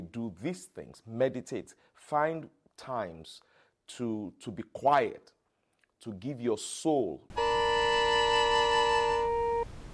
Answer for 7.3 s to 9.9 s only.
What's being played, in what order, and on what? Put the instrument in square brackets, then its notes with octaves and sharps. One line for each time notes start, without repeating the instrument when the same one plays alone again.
[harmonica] D4 A5 B5 [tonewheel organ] A#4